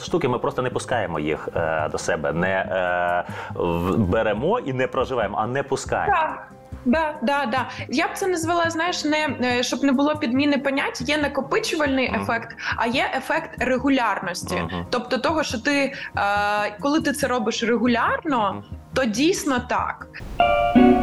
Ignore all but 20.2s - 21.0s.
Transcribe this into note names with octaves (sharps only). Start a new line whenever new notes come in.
D5 F5
B3 C#4 F#4 F#5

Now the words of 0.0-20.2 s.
штуки, ми просто не пускаємо їх е, до себе, не е, беремо і не проживаємо, а не пускаємо. Так. Да, да, да. Я б це назвала, знаєш, не е, щоб не було підміни понять. Є накопичувальний Мгм. ефект, а є ефект регулярності. Мгм. Тобто, того, що ти е, коли ти це робиш регулярно, Мгм. то дійсно так.